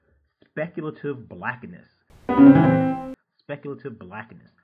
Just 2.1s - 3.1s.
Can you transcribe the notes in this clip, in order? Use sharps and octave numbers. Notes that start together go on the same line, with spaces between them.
B3
C#3
C4
E3
C4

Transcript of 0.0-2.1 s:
Speculative Blackness.